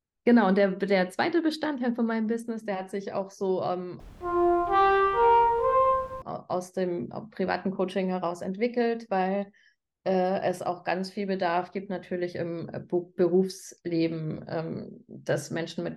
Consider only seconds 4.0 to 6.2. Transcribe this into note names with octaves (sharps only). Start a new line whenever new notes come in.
F4
G4
A#4
C5